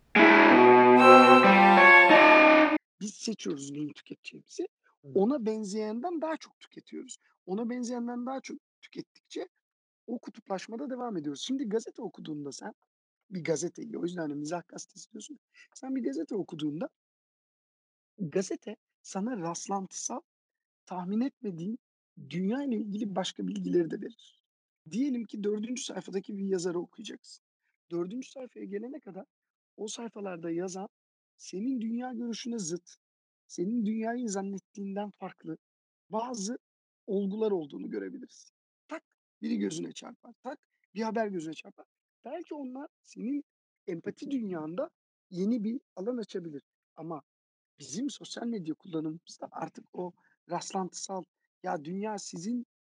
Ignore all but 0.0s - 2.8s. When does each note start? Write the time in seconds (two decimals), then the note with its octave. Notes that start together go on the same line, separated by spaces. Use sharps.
0.16 G#3 E4
0.50 B2
0.98 C5 G5 E6
1.44 G3 F4 A5
1.77 C#5
2.10 D#4 D5